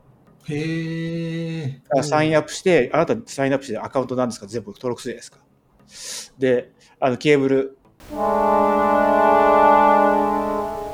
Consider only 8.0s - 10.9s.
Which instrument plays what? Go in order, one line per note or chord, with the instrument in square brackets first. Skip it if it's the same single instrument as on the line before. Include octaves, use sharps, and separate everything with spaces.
[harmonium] G#3 A3 [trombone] D4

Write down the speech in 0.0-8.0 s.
へえ。サインアップして、あなたサインアップしてアカウントなんですか？全部登録するじゃないですか。で、あのケーブル